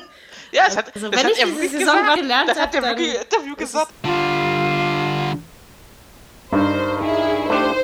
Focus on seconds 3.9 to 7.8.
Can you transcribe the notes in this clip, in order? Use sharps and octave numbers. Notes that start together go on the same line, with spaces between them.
D3 G3 F4
G2 D4 D#4 A#4 C5
D#4 E4 G#4
A3 D4 G4 C5